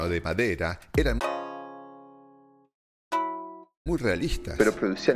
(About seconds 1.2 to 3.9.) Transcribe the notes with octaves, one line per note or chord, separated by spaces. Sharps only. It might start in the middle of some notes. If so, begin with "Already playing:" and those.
C#3 F3 C#4 D#5
F#3 E4 B5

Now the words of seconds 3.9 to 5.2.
muy realistas, pero producían